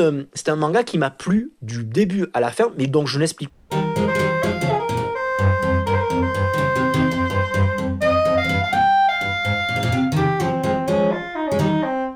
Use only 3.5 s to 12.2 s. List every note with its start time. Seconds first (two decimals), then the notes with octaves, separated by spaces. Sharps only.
3.71 D#3 G3 A#4
3.96 F3 G#3
4.08 C5
4.15 G#3
4.19 D#3 G3
4.43 F3 G#3 F5
4.61 C#3 F3
4.71 G#4
4.79 A#4
4.89 A#2
4.97 G#2
5.15 C5
5.39 G2
5.62 F2
5.86 G2 A#4
5.94 C5
6.01 A#4
6.10 F2
6.22 C5
6.34 G2
6.53 D#3
6.58 C#3
6.75 C3 D#3
6.94 C3 D#3
7.11 F2
7.30 G2
7.54 G2
7.78 F2
8.02 F2 D#5
8.25 F2
8.37 F5
8.44 F2
8.49 G2
8.64 F5
8.73 A#2 G5
9.09 F5
9.21 G2
9.45 G#2
9.69 A#2
9.76 G#2
9.83 A#2
9.92 C3
10.12 D#3
10.16 C#3 G4
10.40 C#3 F3 C4
10.63 F3 G#3 C4
10.88 F3 G#3 C#4
11.12 F4
11.36 D#4
11.48 G#3 C#4
11.59 D#3 G3 D#4
11.83 C4